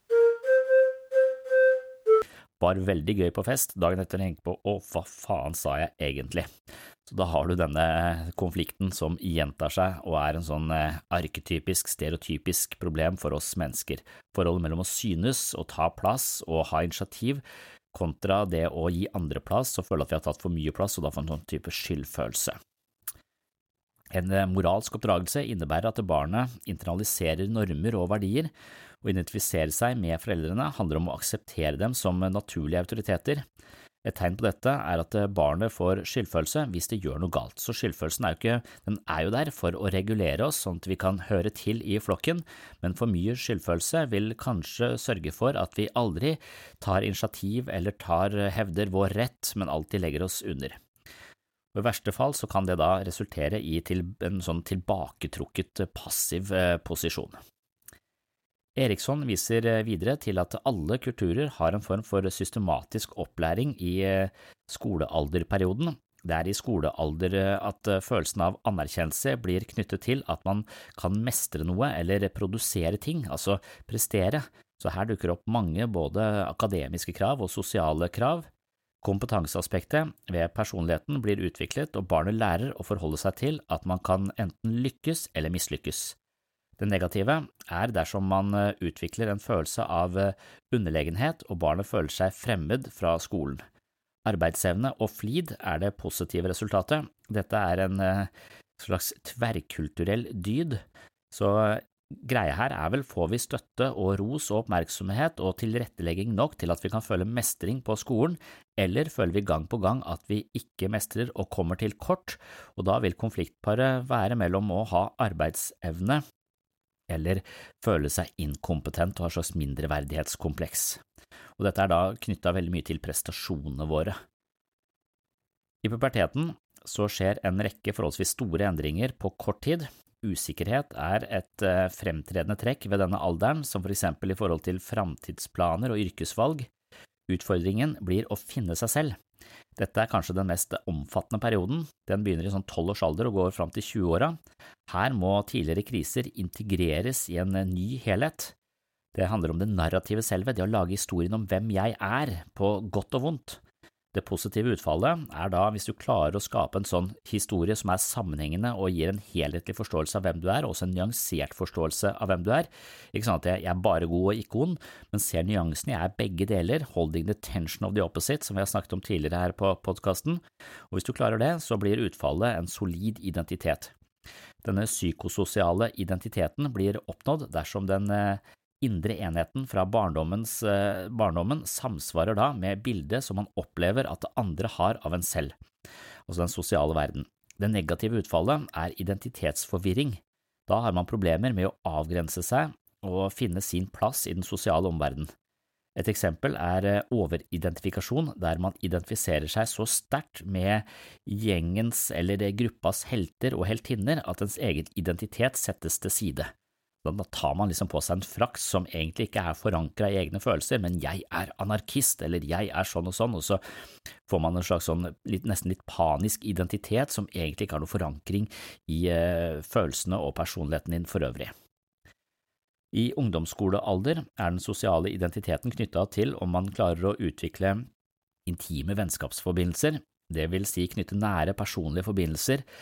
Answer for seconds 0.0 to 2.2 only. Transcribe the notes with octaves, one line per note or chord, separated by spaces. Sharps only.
A#4
C5
C5
C5
C5
A4